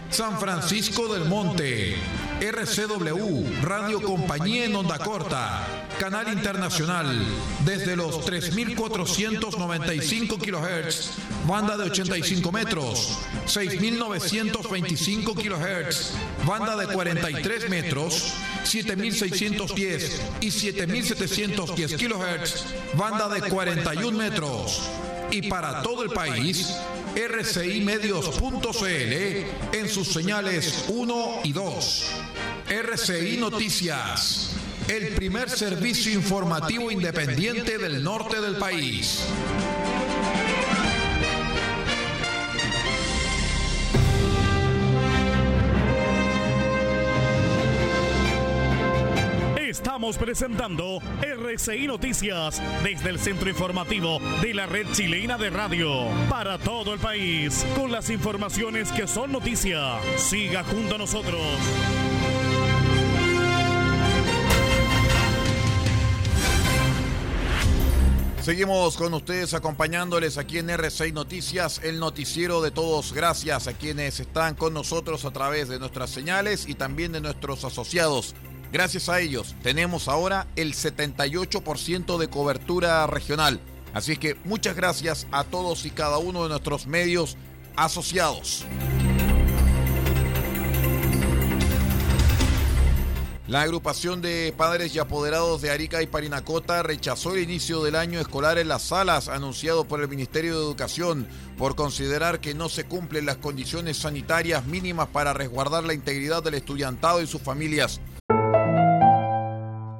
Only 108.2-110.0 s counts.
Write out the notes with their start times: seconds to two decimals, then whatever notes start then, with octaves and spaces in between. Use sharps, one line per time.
108.30 A2 A4
108.54 E5
108.65 E3
108.77 F5
109.01 A2 G5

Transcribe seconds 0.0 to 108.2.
San Francisco del Monte, RCW, Radio Compañía en Onda Corta, Canal Internacional, desde los 3.495 kHz, banda de 85 metros, 6.925 kHz, banda de 43 metros, 7.610 y 7.710 kHz, banda de 41 metros. Y para todo el país, rcimedios.cl en sus señales 1 y 2. RCI Noticias, el primer servicio informativo independiente del norte del país. Estamos presentando RCI Noticias desde el centro informativo de la red chilena de radio para todo el país con las informaciones que son noticia. Siga junto a nosotros. Seguimos con ustedes acompañándoles aquí en R6 Noticias, el noticiero de todos. Gracias a quienes están con nosotros a través de nuestras señales y también de nuestros asociados Gracias a ellos tenemos ahora el 78% de cobertura regional. Así que muchas gracias a todos y cada uno de nuestros medios asociados. La agrupación de padres y apoderados de Arica y Parinacota rechazó el inicio del año escolar en las salas anunciado por el Ministerio de Educación por considerar que no se cumplen las condiciones sanitarias mínimas para resguardar la integridad del estudiantado y sus familias.